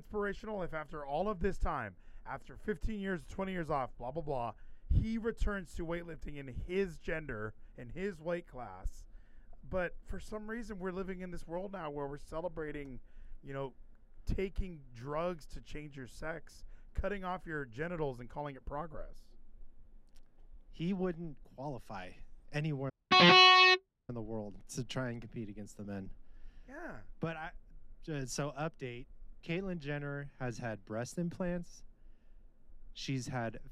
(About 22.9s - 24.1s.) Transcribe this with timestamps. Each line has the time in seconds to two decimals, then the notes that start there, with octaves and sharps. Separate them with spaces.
23.12 F#4
23.20 F3
23.29 F#4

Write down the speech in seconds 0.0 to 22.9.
inspirational if, after all of this time, after 15 years, 20 years off, blah blah blah, he returns to weightlifting in his gender, in his weight class? But for some reason, we're living in this world now where we're celebrating, you know, taking drugs to change your sex, cutting off your genitals, and calling it progress. He wouldn't qualify anywhere